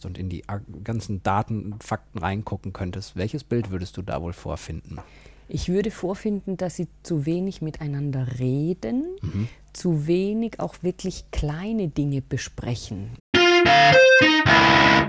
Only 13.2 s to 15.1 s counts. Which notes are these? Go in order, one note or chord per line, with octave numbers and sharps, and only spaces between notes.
F4
D3 F5
C5
D#4
C#2 E4